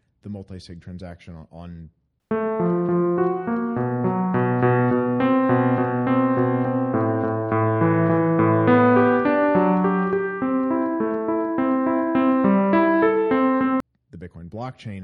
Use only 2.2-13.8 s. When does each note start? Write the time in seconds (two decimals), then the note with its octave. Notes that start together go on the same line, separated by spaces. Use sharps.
2.31 A3
2.60 F3
2.89 F3
3.18 F#4
3.47 A#3
3.76 B2
4.04 F#3
4.34 B2
4.62 B2
4.91 B2
5.20 C4
5.49 B2
5.78 B2
6.07 C4
6.37 B2
6.65 C4
6.94 A2
7.23 A2
7.51 A2
7.81 E3
8.09 E3
8.39 A2
8.67 B3
8.96 G4
9.25 D4
9.55 F#3
9.84 G4
10.13 G4
10.42 C4
10.71 E4
11.00 A3
11.28 E4
11.58 C4
11.86 E4
12.15 C4
12.44 G3
12.73 E4
13.02 A4
13.31 C4
13.61 C4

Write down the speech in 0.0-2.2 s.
the multi-sig transaction on, on